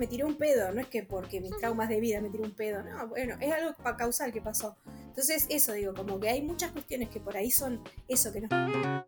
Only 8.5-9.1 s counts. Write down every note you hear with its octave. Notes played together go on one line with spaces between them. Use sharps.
C3 F4
G#4
C3
C#3 F#4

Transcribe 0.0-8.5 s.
me tiré un pedo, no es que porque mis traumas de vida me tiré un pedo, no, bueno, es algo causal que pasó. Entonces, eso digo, como que hay muchas cuestiones que por ahí son eso, que nos